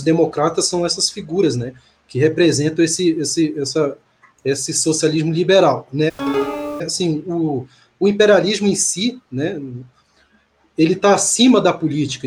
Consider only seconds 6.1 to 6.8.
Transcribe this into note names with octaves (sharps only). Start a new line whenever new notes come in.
C#4
A4
G#4
D4